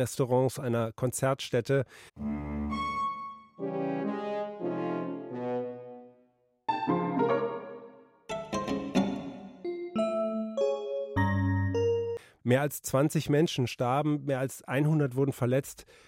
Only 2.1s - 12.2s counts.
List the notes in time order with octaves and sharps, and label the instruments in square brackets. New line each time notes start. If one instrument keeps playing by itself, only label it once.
[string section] D2
C#6
[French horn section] C#3 E3 G3 C#4 G4
G#3
C3 F3 A3 C#4 D#4 F4
B2
[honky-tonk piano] G5 A5
C#2 C#3 F3 C6
C3 G#3 A#4
A#4 C#5 D6
[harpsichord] A4 E5
G#2 C5
G#2 C#3
B1 B2 C#4 D4 F5 A#5
[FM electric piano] F4
A3 E5
G#4 C#5
G2 C#4 A#5 A#6
A#4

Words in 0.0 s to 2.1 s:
Restaurants, einer Konzertstätte.